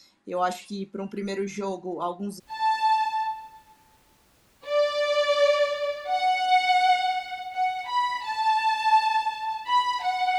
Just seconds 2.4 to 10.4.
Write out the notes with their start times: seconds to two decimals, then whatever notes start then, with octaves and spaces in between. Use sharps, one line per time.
2.51 A5
4.66 D5
6.09 F#5
7.53 F#5
7.88 B5
8.25 A5
9.67 B5
10.03 F#5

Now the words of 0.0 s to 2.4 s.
Eu acho que para um primeiro jogo alguns